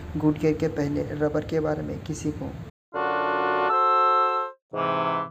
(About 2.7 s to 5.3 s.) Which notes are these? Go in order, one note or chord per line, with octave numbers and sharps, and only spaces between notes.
F#2 D3 D4 F4 F#4 A5
F#4 A4 C5 E6
G#2 C3 E3